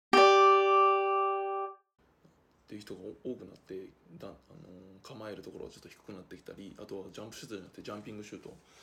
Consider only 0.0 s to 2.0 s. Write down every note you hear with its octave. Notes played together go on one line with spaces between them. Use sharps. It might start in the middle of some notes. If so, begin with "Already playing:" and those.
G4 D5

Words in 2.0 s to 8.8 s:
っていう人が多くなってだ、あの構えるところがちょっと低くなってきたりあとはジャンプシュートじゃなくてジャンピングシュート